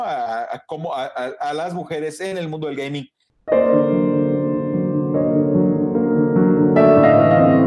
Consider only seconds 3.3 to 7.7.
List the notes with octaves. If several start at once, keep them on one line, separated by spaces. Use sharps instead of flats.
D#5
A#3 C5 D5
D3
F#3
D3
A#3
D3
F#3
D3
A#3 C#5 D#5
D3
F#3
D3
A#3
D3
F#3
D3
A3 D5 E5
A2
D#5 F5
E3
D#5 F5
C4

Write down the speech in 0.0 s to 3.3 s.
A, como a las mujeres en el mundo del gaming